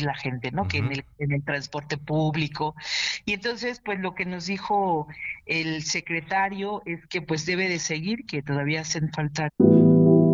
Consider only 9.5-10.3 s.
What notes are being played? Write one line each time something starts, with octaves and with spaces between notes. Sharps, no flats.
A2 E3 G3 B3
E4 G4